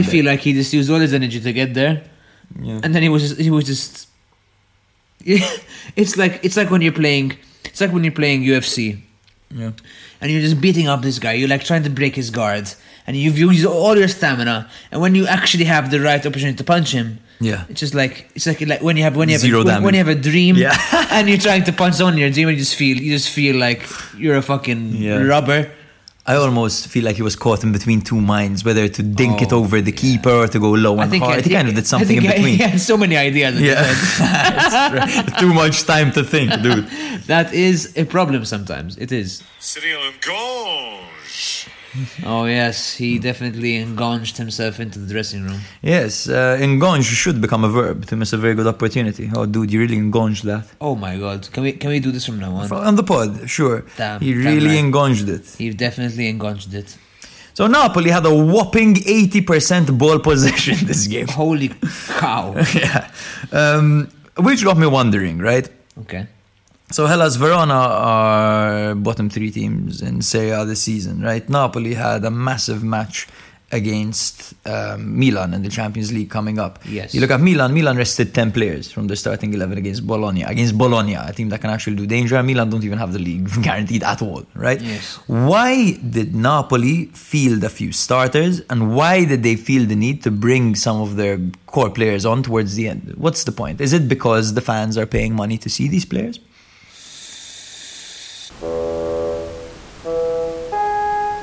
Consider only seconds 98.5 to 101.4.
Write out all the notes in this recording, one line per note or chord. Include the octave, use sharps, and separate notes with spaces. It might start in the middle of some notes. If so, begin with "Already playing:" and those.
E2
E3
G#4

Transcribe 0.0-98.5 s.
I there? feel like he just used all his energy to get there, Yeah. and then he was just, he was just. it's like it's like when you're playing. It's like when you're playing UFC. Yeah. and you're just beating up this guy. You're like trying to break his guard, and you've used all your stamina. And when you actually have the right opportunity to punch him, Yeah. it's just like it's like like when you have when you have Zero a, when, when you have a dream, Yeah. and you're trying to punch someone in your dream, and you just feel you just feel like you're a fucking Yeah. rubber. I almost feel like he was caught in between two minds, whether to dink it Oh, over the keeper or to go low I and think hard. He kind of did I something in between. He had so many ideas. Yeah. head. Too much time to think, dude. that is a problem sometimes. It is. Cyril Ngonge. Oh yes, he definitely engonged himself into the dressing room. Yes, uh, engonge should become a verb to miss a very good opportunity. Oh, dude, you really engonged that. Oh my god, can we can we do this from now on? On the pod, sure. Damn, he damn really right. engonged it. He definitely engonged it. So Napoli had a whopping 80% ball possession this game. Holy cow. yeah. Um, which got me wondering, right? Okay. So Hellas Verona are bottom three teams in Serie A this season, right? Napoli had a massive match against um, Milan in the Champions League coming up. Yes. You look at Milan, Milan rested 10 players from the starting 11 against Bologna. Against Bologna, a team that can actually do danger. Milan don't even have the league guaranteed at all, right? Yes. Why did Napoli field a few starters and why did they feel the need to bring some of their core players on towards the end? What's the point? Is it because the fans are paying money to see these players?